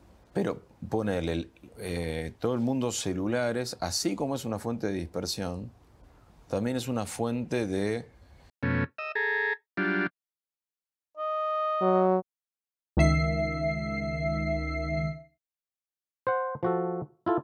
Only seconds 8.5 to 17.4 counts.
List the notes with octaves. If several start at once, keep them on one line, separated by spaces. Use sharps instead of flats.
F2 B2 A3 C#4
D#5 E6
G#4 A4 A#5
F#3 G3 D4 F4
D#5
F#3
C#2 D#3 E5 C7
C5 F#5
F3 F#4 A4
E4 F4 A4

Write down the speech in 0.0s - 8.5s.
pero ponele, eh, todo el mundo celulares, así como es una fuente de dispersión, también es una fuente de